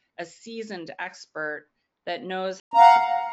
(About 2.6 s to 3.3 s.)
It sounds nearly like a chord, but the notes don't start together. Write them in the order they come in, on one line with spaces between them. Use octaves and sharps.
A#5 F5 F#5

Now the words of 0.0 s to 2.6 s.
a seasoned expert that knows